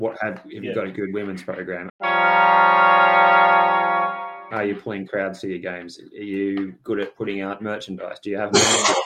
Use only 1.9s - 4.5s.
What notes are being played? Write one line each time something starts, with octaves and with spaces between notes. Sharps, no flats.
F3 G3 C#4 C#5 F5 A#5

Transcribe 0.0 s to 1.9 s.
What have, have you Yeah. got a good women's program?